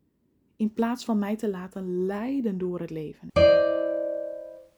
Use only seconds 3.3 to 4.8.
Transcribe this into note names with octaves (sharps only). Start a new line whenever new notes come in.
E4 C5 D5 D#5